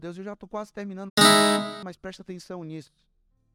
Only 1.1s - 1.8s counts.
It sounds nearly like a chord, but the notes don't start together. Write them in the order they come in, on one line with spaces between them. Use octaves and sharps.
G#3 D#4 E4